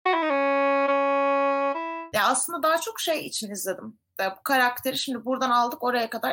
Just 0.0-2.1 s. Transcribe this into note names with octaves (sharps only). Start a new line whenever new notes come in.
F#4
E4
D#4
C#4
C#4
E4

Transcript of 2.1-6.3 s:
ya aslında daha çok şey için izledim. Ya bu karakteri şimdi buradan aldık oraya kadar